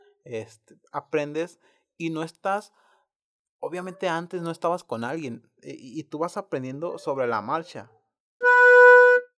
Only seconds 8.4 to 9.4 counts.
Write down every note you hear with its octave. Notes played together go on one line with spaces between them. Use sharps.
B4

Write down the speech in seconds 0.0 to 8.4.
este, aprendes y no estás, obviamente antes no estabas con alguien y, tú vas aprendiendo sobre la marcha.